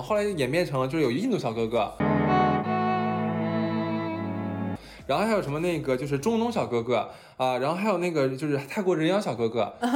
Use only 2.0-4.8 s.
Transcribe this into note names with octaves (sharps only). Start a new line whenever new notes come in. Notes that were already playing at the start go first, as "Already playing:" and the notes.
Already playing: E2 D3 G#3
F#4
A2 E3 A3 F#4
E4
G#2 F#3 A3 C#4